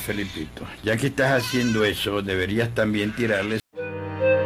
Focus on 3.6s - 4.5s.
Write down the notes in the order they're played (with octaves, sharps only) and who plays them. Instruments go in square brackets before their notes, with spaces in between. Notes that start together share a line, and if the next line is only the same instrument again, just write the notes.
[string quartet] G2 D#3 G3 [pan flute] B4
[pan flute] C5